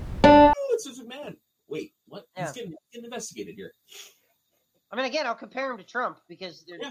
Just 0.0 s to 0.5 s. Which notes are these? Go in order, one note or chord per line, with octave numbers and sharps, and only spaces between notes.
D4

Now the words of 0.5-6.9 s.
it's just a man. Wait, what? Yeah. He's getting, getting, investigated here. I mean, again, I'll compare him to Trump because they're yeah.